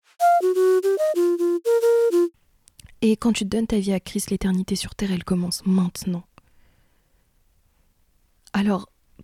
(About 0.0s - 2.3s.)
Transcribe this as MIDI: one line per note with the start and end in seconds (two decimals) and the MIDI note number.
0.21 0.40 77
0.42 0.55 66
0.55 0.78 66
0.83 0.98 67
0.98 1.12 75
1.15 1.37 65
1.38 1.56 65
1.65 1.80 70
1.82 2.09 70
2.12 2.24 65